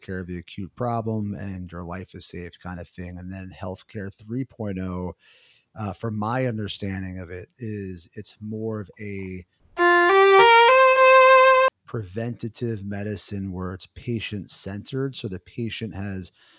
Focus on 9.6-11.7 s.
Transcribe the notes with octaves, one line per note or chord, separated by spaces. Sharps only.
F4
G4
A#4
C5
C5